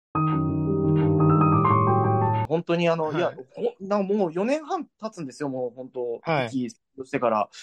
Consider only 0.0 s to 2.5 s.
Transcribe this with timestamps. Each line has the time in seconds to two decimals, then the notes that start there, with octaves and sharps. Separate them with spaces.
0.15 D#3 D#6
0.32 F#2
0.49 D#3
0.67 G3
0.84 D#3
1.01 G2
1.19 D#3 D#6
1.29 E6
1.36 G3
1.41 D#6
1.52 A2 D6
1.65 C6
1.70 A2 C#6
1.87 F#3 G5
2.04 A2 G5
2.21 A5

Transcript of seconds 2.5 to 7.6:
本当にあの、はいい、や、ほなもう4年半経つんですよ、もう本当、はい息 してから。